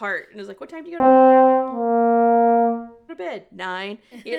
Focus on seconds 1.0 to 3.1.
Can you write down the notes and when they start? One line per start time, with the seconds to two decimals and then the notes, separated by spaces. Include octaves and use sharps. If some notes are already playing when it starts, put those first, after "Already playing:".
Already playing: C4
1.72 A#3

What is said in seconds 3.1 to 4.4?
to bed? Nine. You